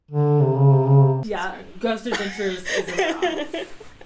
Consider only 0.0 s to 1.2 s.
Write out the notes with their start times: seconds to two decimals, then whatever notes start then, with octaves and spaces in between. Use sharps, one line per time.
0.11 D3
0.41 C3
0.57 C#3
0.72 C3
0.87 C#3
1.01 C3